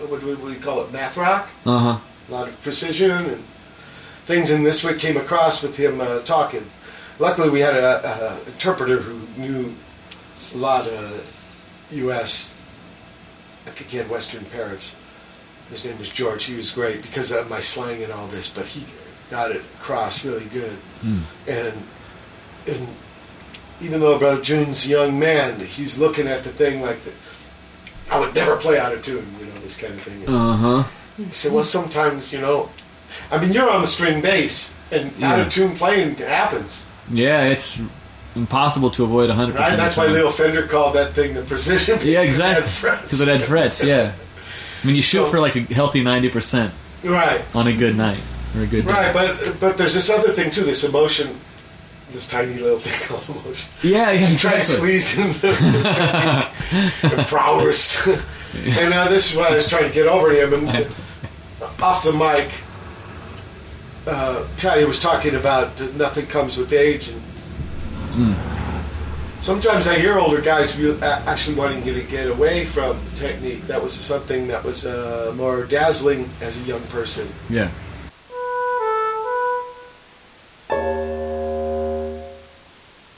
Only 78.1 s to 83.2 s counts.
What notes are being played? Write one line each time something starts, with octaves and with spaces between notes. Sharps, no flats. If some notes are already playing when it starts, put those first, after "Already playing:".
B4
A4
B4
D#2 C#5 A5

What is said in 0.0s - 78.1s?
What do we, what do we call it? Math rock. Uh huh. A lot of precision and things. And this way came across with him uh, talking. Luckily, we had a, a interpreter who knew a lot of U.S. I think he had Western parents. His name was George. He was great because of my slang and all this, but he got it across really good. Hmm. And and even though Brother Jun's a young man, he's looking at the thing like the, I would never play out of tune. You know, this kind of thing. Uh huh. He said, well, sometimes, you know, I mean, you're on the string bass, and out Yeah. of tune playing happens. Yeah, it's impossible to avoid 100%. Right? That's why. Leo Fender called that thing the precision. Yeah, because it had exactly. Because it had frets, yeah. I mean, you shoot for like a healthy 90% Right. on a good night or a good day. Right, but but there's this other thing too. This emotion, this tiny little thing called emotion. Yeah, yeah, You try to squeeze in the, the technique and prowess. and uh, this is what I was trying to get over him. And off the mic, uh, Talia was talking about nothing comes with age, and sometimes I hear older guys actually wanting to get away from technique. That was something that was uh, more dazzling as a young person Yeah.